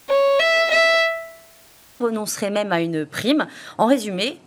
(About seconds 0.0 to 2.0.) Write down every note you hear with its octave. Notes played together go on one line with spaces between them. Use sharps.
C#5
E5
E5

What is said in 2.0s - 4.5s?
renonceraient même à une prime. En résumé,